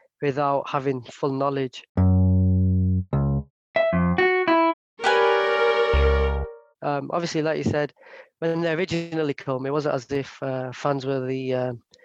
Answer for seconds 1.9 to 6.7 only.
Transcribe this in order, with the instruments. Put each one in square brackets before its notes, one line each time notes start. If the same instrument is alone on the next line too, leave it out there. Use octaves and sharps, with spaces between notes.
[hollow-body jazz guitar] F#2
C#2
[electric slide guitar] E5
F2
F#4
E4
[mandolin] G4 B4 G#5 [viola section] A#4 [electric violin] C#5 D5
[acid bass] C#2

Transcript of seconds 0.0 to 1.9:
without having full knowledge.